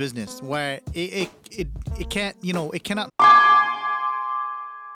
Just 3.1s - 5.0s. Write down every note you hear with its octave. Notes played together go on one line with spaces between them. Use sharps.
G#5 C6 D6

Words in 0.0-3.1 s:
business where it, it it it can't you know it cannot